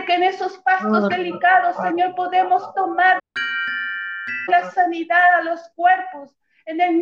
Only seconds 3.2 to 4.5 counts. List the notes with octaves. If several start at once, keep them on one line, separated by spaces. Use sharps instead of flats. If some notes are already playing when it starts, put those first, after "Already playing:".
F6 G6 G#6 A#6 D7 F#7
A6
G#6 B6 E7